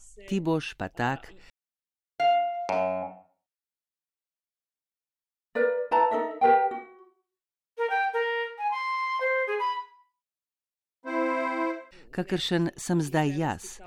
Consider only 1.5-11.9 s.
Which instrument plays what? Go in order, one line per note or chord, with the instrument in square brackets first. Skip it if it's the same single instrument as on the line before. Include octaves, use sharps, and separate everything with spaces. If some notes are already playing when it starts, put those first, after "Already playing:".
[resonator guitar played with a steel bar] F5
[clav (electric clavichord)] F#2
[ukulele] A#4 B4 D5
E4 B4 A5 A#5
D#4 A4 A#4 E5
G4 A#4 B4 G5
F#4
[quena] A#4
G5
A#4
G#5
C6
C5
G#4
B5
[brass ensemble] C4 [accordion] E4 C5